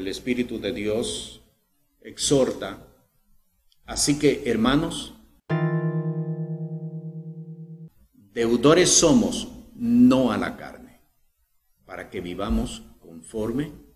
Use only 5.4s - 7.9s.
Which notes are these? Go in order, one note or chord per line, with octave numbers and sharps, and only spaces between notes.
D#3 E3 F4 A6